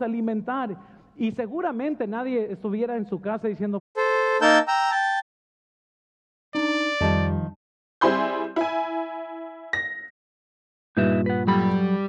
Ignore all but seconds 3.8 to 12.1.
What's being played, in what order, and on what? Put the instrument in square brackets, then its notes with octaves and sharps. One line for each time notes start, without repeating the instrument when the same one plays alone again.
[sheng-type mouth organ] A4 C5
A#3 D#4 A#4 A5 E6 G6
G5 A#5 E6
G5 A5
[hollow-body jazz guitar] D4 D#4 [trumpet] D5
[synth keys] F2 G3 [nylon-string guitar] D#3 F3 [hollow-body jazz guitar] D#5 A5
[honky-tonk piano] G3 C4 E4 G#4 C6 G6
E4 G#5
A#6
[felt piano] G2 A#2 [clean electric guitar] D#4 B4 E5
[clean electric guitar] B4 F#5
[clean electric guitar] F#3 A4 B5 [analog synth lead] G3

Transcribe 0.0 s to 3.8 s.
a alimentar? Y seguramente nadie estuviera en su casa diciendo,